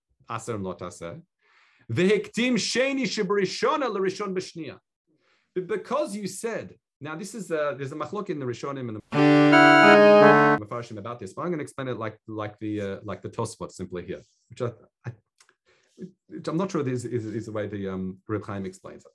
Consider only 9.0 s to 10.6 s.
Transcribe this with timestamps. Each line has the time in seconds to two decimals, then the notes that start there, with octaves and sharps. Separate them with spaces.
9.13 D3 D4 G4
9.52 E4 F#5 F6
9.83 G#3 D#4 D#5 G#5
10.21 D3 A3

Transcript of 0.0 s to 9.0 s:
aser and lotase. Vehiktim sheni shibrishona l'rishon b'shnia. Because you said now this is a, there's a machlok in the Rishonim and the